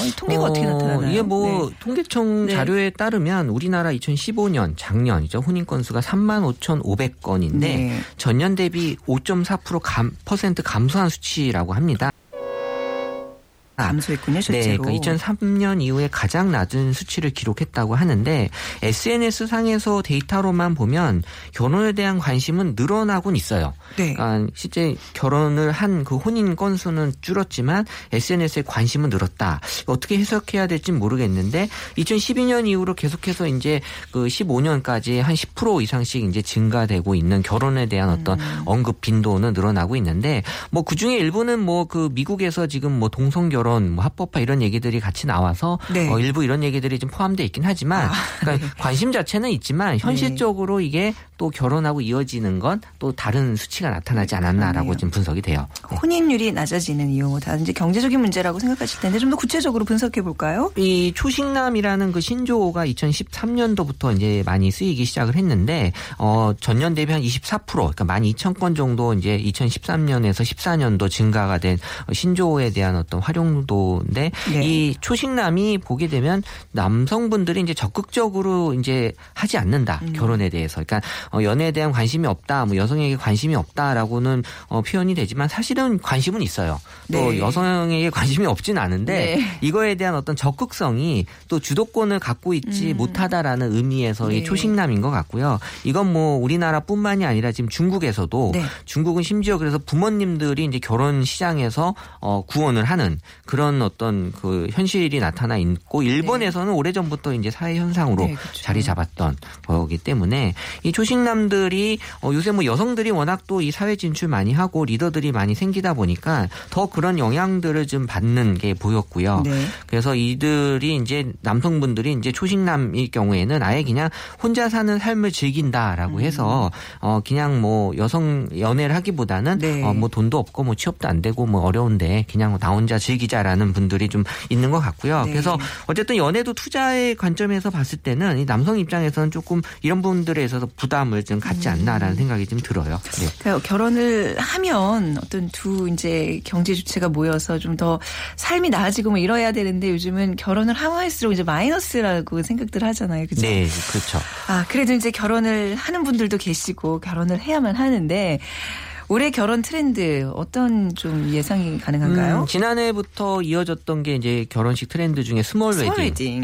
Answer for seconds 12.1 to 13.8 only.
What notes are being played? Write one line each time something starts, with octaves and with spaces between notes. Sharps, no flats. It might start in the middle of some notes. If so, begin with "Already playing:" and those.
D#2 C3 C4 B4 C#5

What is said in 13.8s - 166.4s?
감소했군요, 실제로. 네, 그러니까 2003년 이후에 가장 낮은 수치를 기록했다고 하는데 SNS 상에서 데이터로만 보면 결혼에 대한 관심은 늘어나곤 있어요. 네. 그러니까 실제 결혼을 한 그 혼인 건수는 줄었지만 SNS SNS에 관심은 늘었다. 어떻게 해석해야 될지 모르겠는데 2012년 이후로 계속해서 이제 그 15년까지 한 10% 이상씩 이제 증가되고 있는 결혼에 대한 어떤 음. 언급 빈도는 늘어나고 있는데 뭐 그 중에 일부는 뭐 그 미국에서 지금 뭐 동성 결혼, 뭐 합법화 이런 얘기들이 같이 나와서 네. 어 일부 이런 얘기들이 좀 포함되어 있긴 하지만 아, 그러니까 네. 관심 자체는 있지만 현실적으로 이게 또 결혼하고 이어지는 건 또 다른 수치가 나타나지 않았나라고 그러네요. 지금 분석이 돼요. 혼인율이 낮아지는 이유 다 이제 경제적인 문제 라고 생각하실 텐데 좀 더 구체적으로 분석해 볼까요? 이 초식남이라는 그 신조어가 2013년도부터 이제 많이 쓰이기 시작을 했는데 어 전년 대비 한 24% 그러니까 12,000건 정도 이제 2013년에서 14년도 증가가 된 신조어에 대한 어떤 활용도인데 네. 이 초식남이 보게 되면 남성분들이 이제 적극적으로 이제 하지 않는다 음. 결혼에 대해서 그러니까 어 연애에 대한 관심이 없다 뭐 여성에게 관심이 없다라고는 어 표현이 되지만 사실은 관심은 있어요. 또 네. 여성에게 관심 이 없진 않은데 네. 이거에 대한 어떤 적극성이 또 주도권을 갖고 있지 못하다라는 의미에서 음. 네. 이 초식남인 것 같고요. 이건 뭐 우리나라뿐만이 아니라 지금 중국에서도 네. 중국은 심지어 그래서 부모님들이 이제 결혼 시장에서 어 구원을 하는 그런 어떤 그 현실이 나타나 있고 일본에서는 오래 전부터 이제 사회 현상으로 네, 그렇죠. 자리 잡았던 거기 때문에 이 초식남들이 어 요새 뭐 여성들이 워낙 또 이 사회 진출 많이 하고 리더들이 많이 생기다 보니까 더 그런 영향들을 좀 받는 게 보였고요. 네. 그래서 이들이 이제 남성분들이 이제 초식남일 경우에는 아예 그냥 혼자 사는 삶을 즐긴다라고 음. 해서 어 그냥 뭐 여성 연애를 하기보다는 네. 어뭐 돈도 없고 뭐 취업도 안 되고 뭐 어려운데 그냥 나 혼자 즐기자라는 분들이 좀 있는 것 같고요. 네. 그래서 어쨌든 연애도 투자의 관점에서 봤을 때는 이 남성 입장에서는 조금 이런 부분들에 있어서 부담을 좀 갖지 음. 않나라는 생각이 좀 들어요. 네. 그러니까 결혼을 하면 어떤 두 이제 경제 주체가 모여서 좀 더 삶이 나아지고 뭐 이뤄야 되는데 요즘은 결혼을 하면 할수록 이제 마이너스라고 생각들 하잖아요. 그죠? 네, 그렇죠. 아, 그래도 이제 결혼을 하는 분들도 계시고 결혼을 해야만 하는데 올해 결혼 트렌드 어떤 좀 예상이 가능한가요? 음, 지난해부터 이어졌던 게 이제 결혼식 트렌드 중에 small small wedding, wedding.